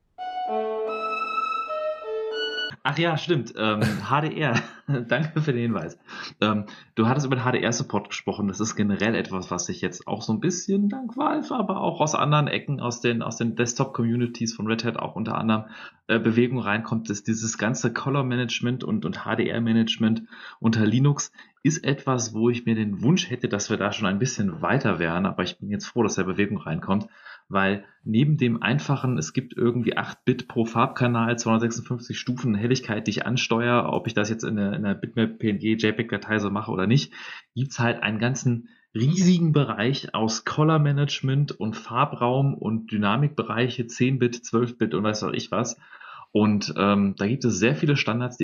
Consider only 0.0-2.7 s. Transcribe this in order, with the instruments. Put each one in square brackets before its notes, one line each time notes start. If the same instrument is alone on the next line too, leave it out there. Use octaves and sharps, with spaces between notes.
[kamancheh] F#5
A3
E6
D#5
A4
F#6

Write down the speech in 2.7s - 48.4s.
Ach ja, stimmt. Ähm, HDR. Danke für den Hinweis. Ähm, du hattest über den HDR-Support gesprochen. Das ist generell etwas, was sich jetzt auch so ein bisschen dank Valve, aber auch aus anderen Ecken, aus den, aus den Desktop-Communities von Red Hat auch unter anderem äh, Bewegung reinkommt, dass dieses ganze Color-Management und, und HDR-Management unter Linux ist etwas, wo ich mir den Wunsch hätte, dass wir da schon ein bisschen weiter wären. Aber ich bin jetzt froh, dass da Bewegung reinkommt weil neben dem einfachen, es gibt irgendwie 8 Bit pro Farbkanal, 256 Stufen Helligkeit, die ich ansteuere, ob ich das jetzt in einer, in einer Bitmap, PNG, JPEG-Datei so mache oder nicht, gibt's halt einen ganzen riesigen Bereich aus Color Management und Farbraum und Dynamikbereiche, 10 Bit, 12 Bit und weiß auch ich was. Und ähm, da gibt es sehr viele Standards. Die